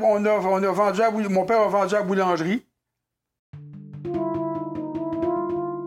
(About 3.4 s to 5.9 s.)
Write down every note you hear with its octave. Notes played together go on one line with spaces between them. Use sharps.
D3
G3
D3
F4
G3 E4
D3 E4
D3 D#4
A#3 D#4
D3 E4
A#3 E4
F4
G3
F4
D3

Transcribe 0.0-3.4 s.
on, a, on a vendu à, mon père a vendu à la boulangerie.